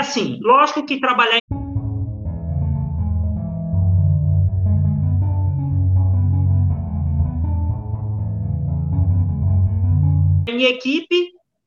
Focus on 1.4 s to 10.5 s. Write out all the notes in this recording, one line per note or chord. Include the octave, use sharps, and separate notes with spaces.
G#2 C#4
G#2
G#2
E2
C#3
A3
E2
G#2 G#3
G#2
E3
G#2
F#2
D3
F#2
F#2
G#3
D3
G#3
F#2
B3
F#2 D4
C#3
C#4
F#2
F#2 C#4
B3
C#3
C#4
F#2
B3
E2 A3
G#3
C#3
A3
E2
B3
G#2 D4
G#2
G#2
E2
C#3
E2
F#2 C#4
B3
C#3
G#3
F#2
G#3
F#2 A3
B3
D3
C#4
F#2